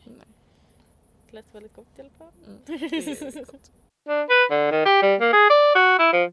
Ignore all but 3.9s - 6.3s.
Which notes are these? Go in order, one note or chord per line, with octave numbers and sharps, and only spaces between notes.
D4
B4
D3
D#3
G4
G3
A#3
G#4
D5
F#4
E4
F3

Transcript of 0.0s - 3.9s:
Nej. Det lät väldigt gott i alla fall. Mm. Det är gott.